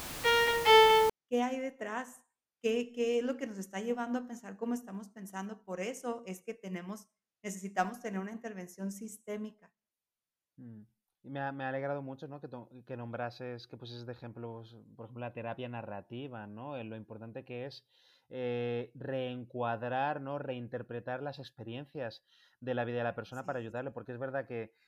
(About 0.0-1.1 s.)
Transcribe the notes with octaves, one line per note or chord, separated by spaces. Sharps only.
A#4
A4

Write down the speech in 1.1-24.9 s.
qué hay detrás, qué, qué es lo que nos está llevando a pensar cómo estamos pensando. Por eso es que tenemos, necesitamos tener una intervención sistémica. Mm. Y me ha, alegrado mucho, ¿no? Que, que nombrases, que pusieses de ejemplos, por ejemplo, la terapia narrativa, ¿no? Eh, lo importante que es eh, reencuadrar, ¿no? Reinterpretar las experiencias de la vida de la persona para ayudarle, porque es verdad que